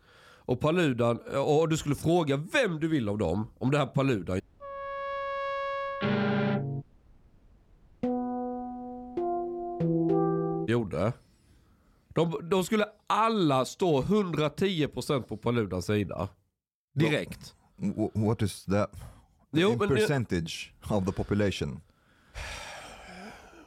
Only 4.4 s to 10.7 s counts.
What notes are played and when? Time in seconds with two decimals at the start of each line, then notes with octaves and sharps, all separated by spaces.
4.62 C#5
6.02 A2 C#3 G3 G#3 A#3
8.03 B3
9.17 F4
9.80 E3
10.09 G4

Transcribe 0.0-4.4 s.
och Paludan, och du skulle fråga vem du vill av dem, om det här Paludan